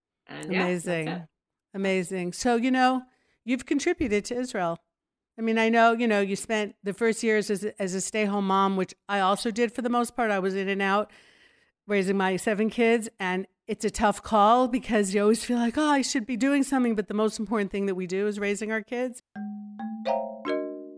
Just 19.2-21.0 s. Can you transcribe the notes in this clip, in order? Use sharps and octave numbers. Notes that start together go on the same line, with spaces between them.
G#3
A3
C5 C#5 E5 F5 G5 A#5
D4 F#4 A#4 D#5